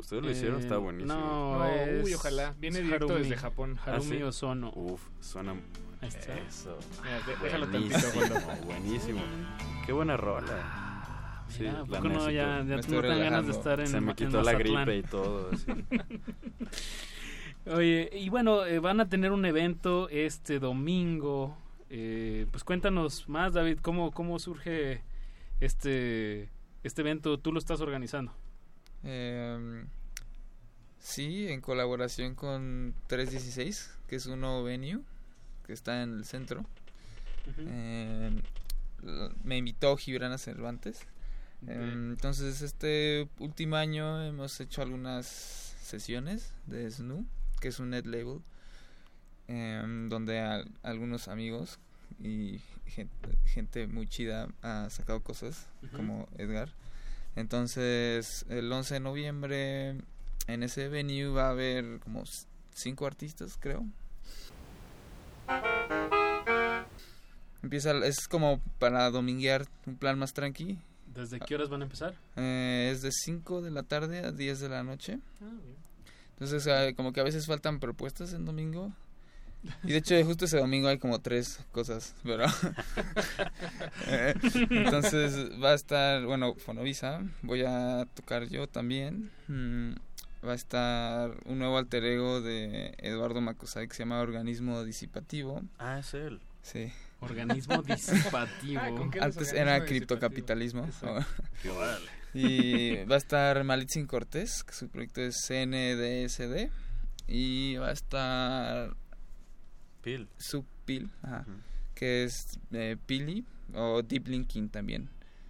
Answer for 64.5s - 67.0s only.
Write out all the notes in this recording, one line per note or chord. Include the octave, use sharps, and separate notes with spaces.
F#3 C4
F3 A3 A#4
G#2 D#3
E4 G#4
F#3 A#3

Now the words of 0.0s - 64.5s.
Ustedes lo Eh, hicieron, está buenísimo. No, No, es- uy, ojalá. Viene es directo Harumi. desde Japón. Harumi ¿Ah, sí? Ozono. Uf, suena Ahí está. eso. Mira, déjalo buenísimo, tantito, buenísimo. Qué buena rola. Sí, Mira, ¿a la poco no, ya, ya dan ganas de estar en Se me quitó la gripe y todo. así. Oye, y bueno, eh, van a tener un evento este domingo. Eh, pues cuéntanos más, David, cómo, cómo surge este, este evento. Tú lo estás organizando. Eh, sí, en colaboración con 316, que es un nuevo venue que está en el centro. Eh, l- me invitó Gibrana Cervantes. Eh, entonces, este último año hemos hecho algunas sesiones de SNU, que es un net label, em, donde al- algunos amigos y gente, gente muy chida ha sacado cosas, como Edgar. Entonces, el 11 de noviembre, en ese venue va a haber como cinco artistas, creo.